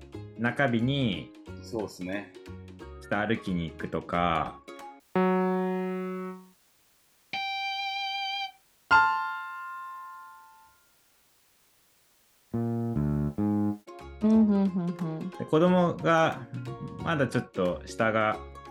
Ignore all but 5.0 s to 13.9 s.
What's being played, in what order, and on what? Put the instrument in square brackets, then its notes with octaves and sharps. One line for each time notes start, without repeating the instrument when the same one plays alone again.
[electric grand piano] F#3
[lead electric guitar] G5
[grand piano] A5 C6 F6
[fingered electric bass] A#2
D2
G#2